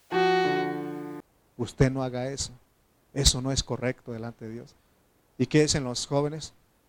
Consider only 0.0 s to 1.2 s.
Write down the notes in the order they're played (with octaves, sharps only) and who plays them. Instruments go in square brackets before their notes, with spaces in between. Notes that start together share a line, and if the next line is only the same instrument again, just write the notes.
[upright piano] F3 [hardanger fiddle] F#4
[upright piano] D3